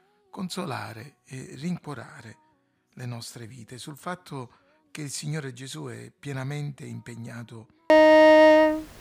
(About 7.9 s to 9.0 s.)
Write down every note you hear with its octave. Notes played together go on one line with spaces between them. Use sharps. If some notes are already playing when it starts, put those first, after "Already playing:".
Already playing: D#4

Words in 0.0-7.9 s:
consolare e rincuorare le nostre vite sul fatto che il Signore Gesù è pienamente impegnato